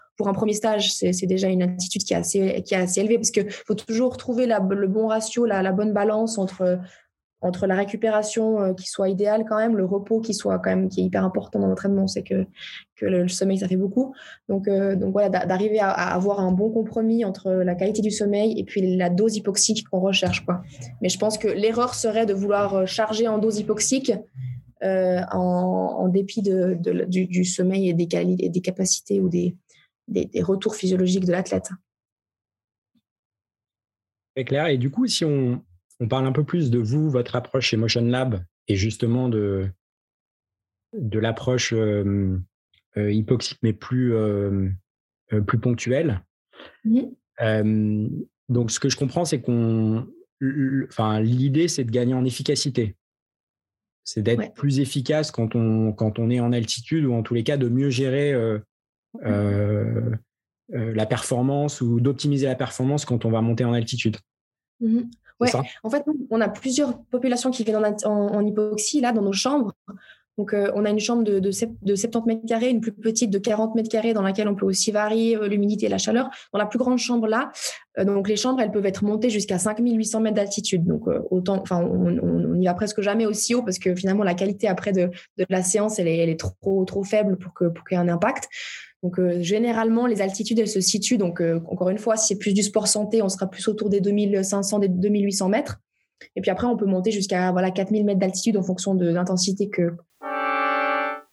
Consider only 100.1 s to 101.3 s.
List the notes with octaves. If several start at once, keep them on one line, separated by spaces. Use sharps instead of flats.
C#4 D4 G4 A4 D5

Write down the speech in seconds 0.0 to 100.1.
pour un premier stage, c'est déjà une altitude qui est assez qui est assez élevée parce que faut toujours trouver le bon ratio, la bonne balance entre entre la récupération euh, qui soit idéale quand même, le repos qui soit quand même qui est hyper important dans l'entraînement, c'est que que le, sommeil ça fait beaucoup. Donc euh, donc voilà, d'arriver à, avoir un bon compromis entre la qualité du sommeil et puis la dose hypoxique qu'on recherche quoi. Mais je pense que l'erreur serait de vouloir euh, charger en dose hypoxique en, dépit de, du, sommeil et des, capacités ou des, des, retours physiologiques de l'athlète. C'est clair. Et du coup, si on, on parle un peu plus de vous, votre approche chez Motion Lab et justement de, de l'approche euh, euh, hypoxique mais plus, euh, plus ponctuelle. donc, ce que je comprends, c'est qu'on. Enfin, l'idée, c'est de gagner en efficacité. C'est d'être plus efficace quand on, quand on est en altitude ou en tous les cas de mieux gérer la performance ou d'optimiser la performance quand on va monter en altitude. Mmh Ouais. En fait, on a plusieurs populations qui viennent en, hypoxie là dans nos chambres. Donc, euh, on a une chambre de, de, 70 mètres carrés, une plus petite de 40 mètres carrés, dans laquelle on peut aussi varier euh, l'humidité et la chaleur. Dans la plus grande chambre là, euh, donc les chambres, elles peuvent être montées jusqu'à 5800 mètres d'altitude. Donc, autant, enfin, on n'y va presque jamais aussi haut parce que finalement, la qualité après de, de la séance, elle est, elle est trop, trop faible pour que pour qu'il y ait un impact. Donc euh, généralement, les altitudes, elles se situent. Donc euh, encore une fois, si c'est plus du sport santé, on sera plus autour des 2500, des 2800 mètres. Et puis après, on peut monter jusqu'à voilà 4000 mètres d'altitude en fonction de l'intensité